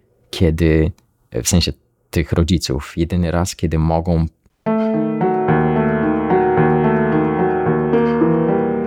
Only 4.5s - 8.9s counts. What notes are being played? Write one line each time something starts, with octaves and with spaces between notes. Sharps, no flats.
A3
D#3
F#3
D#2
A3
D#3
F#3
D#2
A3
D#3
F#3
D#2
A#3
E3
G3